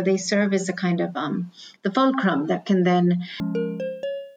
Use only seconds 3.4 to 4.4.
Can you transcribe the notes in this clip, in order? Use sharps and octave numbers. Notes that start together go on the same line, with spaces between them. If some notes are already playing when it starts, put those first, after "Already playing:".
Already playing: F3 G#3 C#4
A#4
C5
C#5